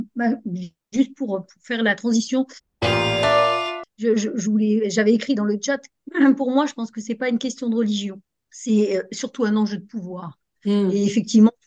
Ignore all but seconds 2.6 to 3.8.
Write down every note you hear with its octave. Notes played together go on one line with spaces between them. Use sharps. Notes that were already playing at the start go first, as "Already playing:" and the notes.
A1 A#2 F4 G4
D4 E5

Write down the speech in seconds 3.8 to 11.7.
je, je, voulais, j'avais écrit dans le chat, pour moi, je pense que c'est pas une question de religion, c'est surtout un enjeu de pouvoir. Hmm. Et effectivement,